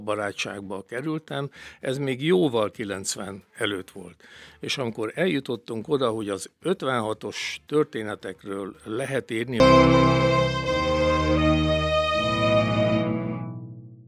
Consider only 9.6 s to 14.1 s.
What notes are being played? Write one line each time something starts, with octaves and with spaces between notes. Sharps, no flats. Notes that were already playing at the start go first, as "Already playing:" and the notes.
Already playing: C2 C3 E3 C5
C5
D#2 D#3 C5
D#5
B1 A2 E3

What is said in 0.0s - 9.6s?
barátságba kerültem. Ez még jóval 90 előtt volt. És amikor eljutottunk oda, hogy az 56-os történetekről lehet írni,